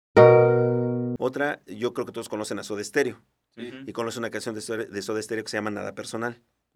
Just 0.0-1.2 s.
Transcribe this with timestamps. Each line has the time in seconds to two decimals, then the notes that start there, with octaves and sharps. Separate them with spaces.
0.17 B2 A#4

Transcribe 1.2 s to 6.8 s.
Otra, yo creo que todos conocen a Soda Stereo. Sí. Y conocen una canción de Soda, de Soda Stereo que se llama Nada Personal.